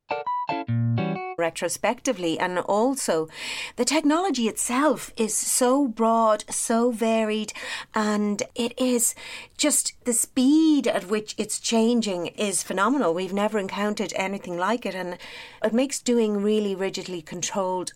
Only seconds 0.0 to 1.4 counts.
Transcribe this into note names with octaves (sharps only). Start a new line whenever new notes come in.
A4 A#4 D5 F#5 A5
B5
C#4 E4 A4 C#5 F5 A5
A#2
E3 G3 C#4 F#4
F#4